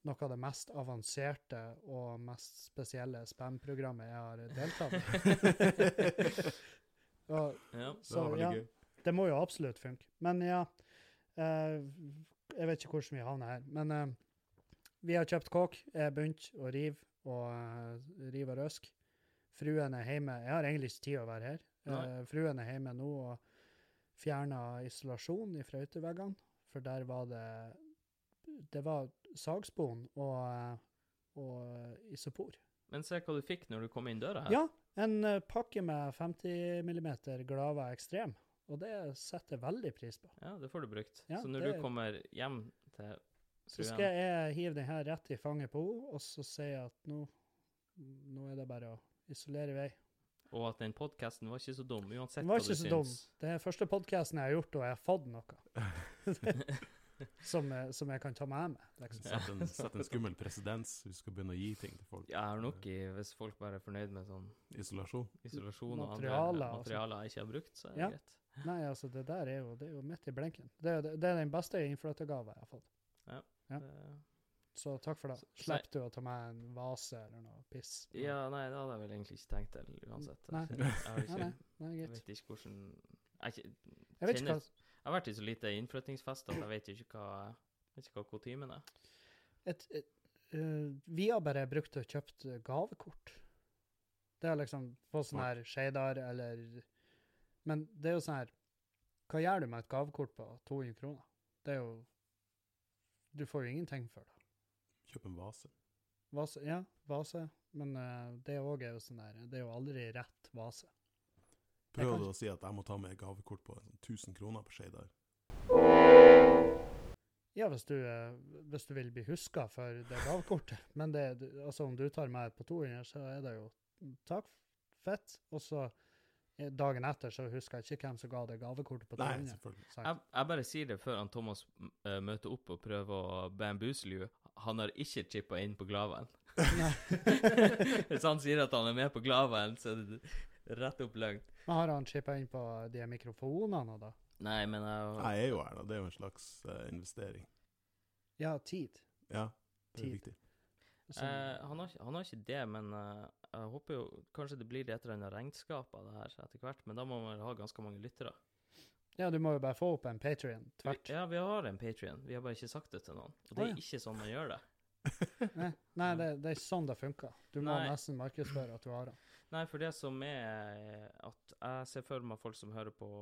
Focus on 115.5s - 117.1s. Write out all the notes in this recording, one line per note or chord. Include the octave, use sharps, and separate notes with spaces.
E2 C4 A#4 B4